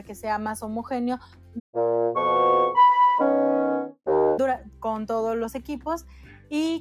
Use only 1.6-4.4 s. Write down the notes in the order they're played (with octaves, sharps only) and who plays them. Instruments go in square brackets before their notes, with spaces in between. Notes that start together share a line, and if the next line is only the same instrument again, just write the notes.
[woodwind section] A#2
F2 B2 C#6
B5
D#3 B3 C#4
D#2